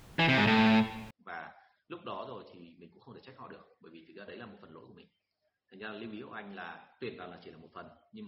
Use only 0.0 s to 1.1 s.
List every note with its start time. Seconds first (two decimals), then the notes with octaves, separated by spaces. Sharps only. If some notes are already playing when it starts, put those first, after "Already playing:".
0.19 E3
0.28 C3
0.38 G#2
0.47 A2